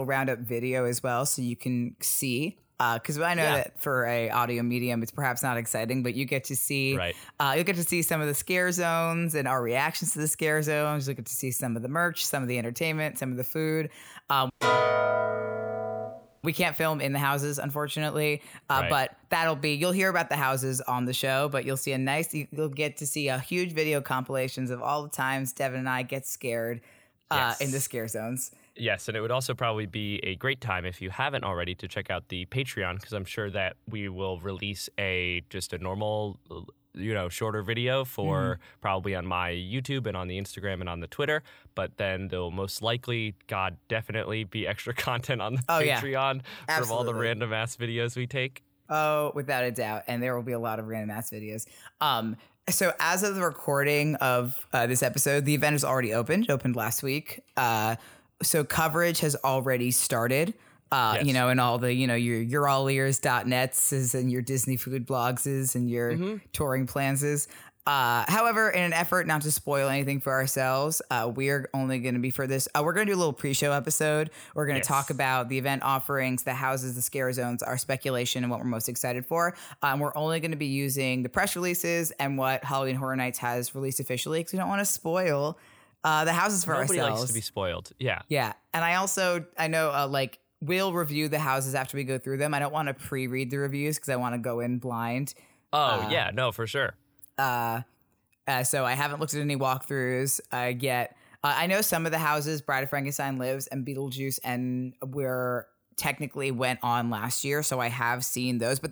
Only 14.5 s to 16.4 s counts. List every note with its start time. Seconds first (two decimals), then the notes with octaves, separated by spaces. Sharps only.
14.61 A2 B3 A#4 D#5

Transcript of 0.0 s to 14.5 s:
roundup video as well, so you can see because I know Yeah. that for a audio medium, it's perhaps not exciting, but you get to see, Right. uh, you'll get to see some of the scare zones and our reactions to the scare zones. You'll get to see some of the merch, some of the entertainment, some of the food. Um,